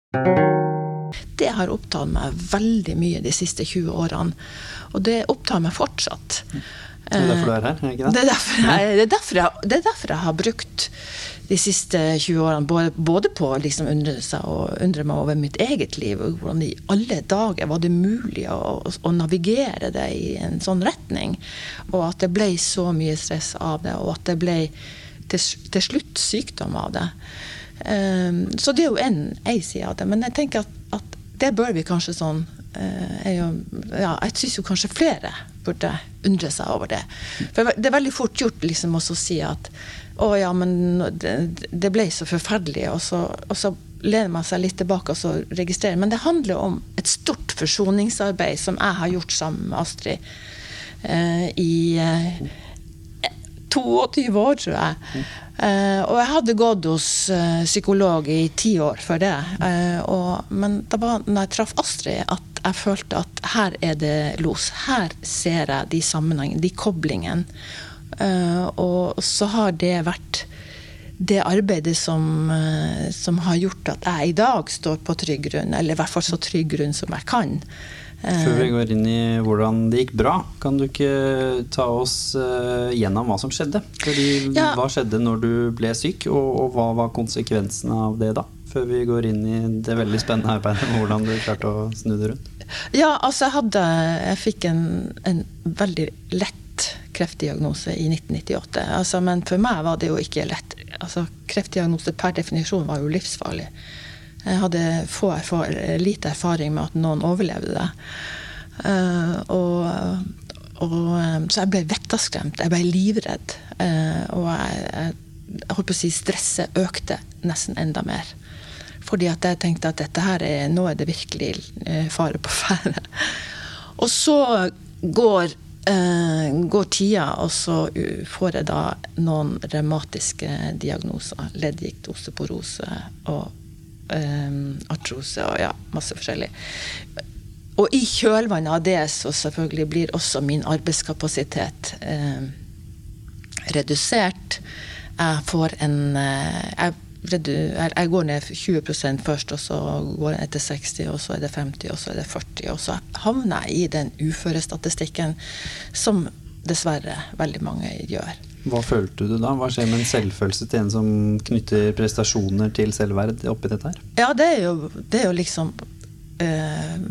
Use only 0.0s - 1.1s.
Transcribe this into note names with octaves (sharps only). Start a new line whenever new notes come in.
C3
F#3
D#3